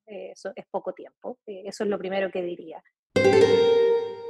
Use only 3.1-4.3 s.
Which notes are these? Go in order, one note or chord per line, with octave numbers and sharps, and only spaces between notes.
C5
G4
A4
A#4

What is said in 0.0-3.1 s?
eso es poco tiempo, eso es lo primero que diría.